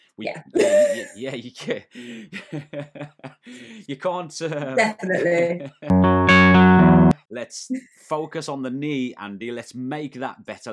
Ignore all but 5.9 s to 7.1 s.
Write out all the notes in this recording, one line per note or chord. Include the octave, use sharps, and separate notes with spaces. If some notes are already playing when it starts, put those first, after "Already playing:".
Already playing: F#2
F#3
F#2 C#5
F#3
E2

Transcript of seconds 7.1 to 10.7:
let's focus on the knee, Andy. Let's make that better.